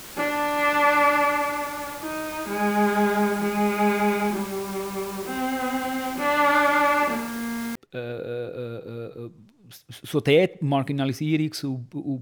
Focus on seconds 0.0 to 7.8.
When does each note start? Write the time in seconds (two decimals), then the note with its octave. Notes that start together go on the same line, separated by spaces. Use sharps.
0.17 D4
2.02 D#4
2.48 G#3
3.41 G#3
4.33 G3
5.25 C4
6.18 D4
7.11 A#3